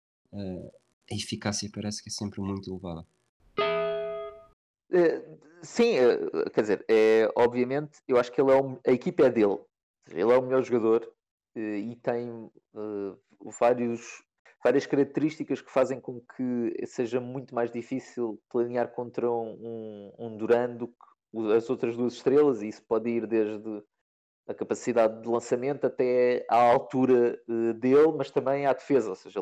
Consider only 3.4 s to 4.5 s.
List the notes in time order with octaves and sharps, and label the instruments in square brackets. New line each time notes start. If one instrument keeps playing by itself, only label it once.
[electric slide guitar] G#4 E5